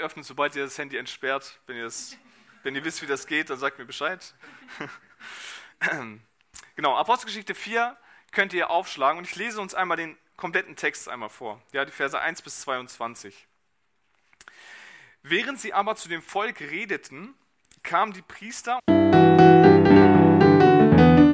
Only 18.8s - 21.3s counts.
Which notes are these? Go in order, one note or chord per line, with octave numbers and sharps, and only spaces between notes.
G2 E4
E3 F#4
E3 F#4
G2 G4
G4
G2
G4
F#4
E3
D3 G4
F#4
D3
A3
E2
B3
D4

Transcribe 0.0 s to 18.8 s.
öffnet, sobald ihr das Handy entsperrt. Wenn ihr, das, wenn ihr wisst, wie das geht, dann sagt mir Bescheid. genau, Apostelgeschichte 4, könnt ihr aufschlagen und ich lese uns einmal den kompletten Text einmal vor. Ja, die Verse 1 bis 22. Während sie aber zu dem Volk redeten, kamen die Priester